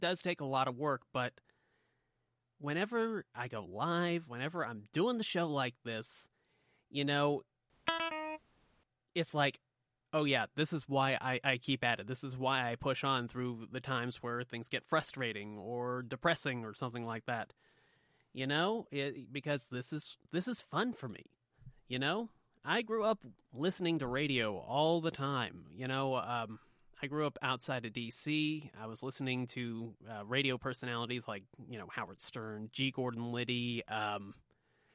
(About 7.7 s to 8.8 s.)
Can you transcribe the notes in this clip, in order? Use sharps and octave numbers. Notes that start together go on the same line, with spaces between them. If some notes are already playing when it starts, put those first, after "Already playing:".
E4
E4
D#4